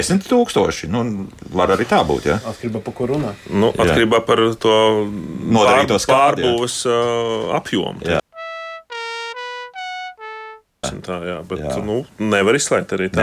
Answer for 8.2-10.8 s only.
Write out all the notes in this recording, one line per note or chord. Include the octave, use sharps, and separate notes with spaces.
E5
A#4
B4
F#5
A4